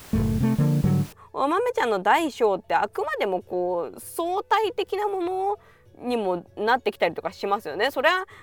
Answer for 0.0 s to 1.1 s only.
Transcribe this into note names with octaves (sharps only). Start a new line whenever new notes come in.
F#1 F#2 A2 A3
C3 A3
D3 F3 A#3
G#2 D3 F#3 G3